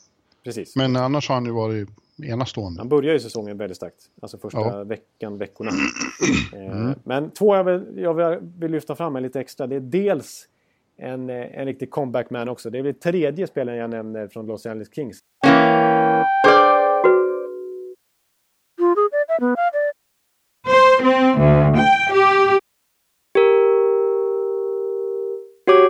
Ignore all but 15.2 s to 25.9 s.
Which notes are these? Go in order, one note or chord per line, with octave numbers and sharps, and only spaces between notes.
E3 A#3 C#4 G5
D4 G#4 B4 C5 D5
F#4 B4
F4
G#4
D5
E5
B3
F5
D5
C5
C4
D2
G5
G4
G4 A#4
F#4 G4 C#5 D6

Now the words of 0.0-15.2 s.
Precis. Men annars har han ju varit enastående. Han börjar ju säsongen väldigt starkt. Alltså första Ja. veckan, veckorna. Eh, Men två jag vill, jag vill- lyfta fram en lite extra. Det är dels en, eh, en riktig comeback-man också. Det är väl tredje spelaren jag nämner från Los Angeles Kings.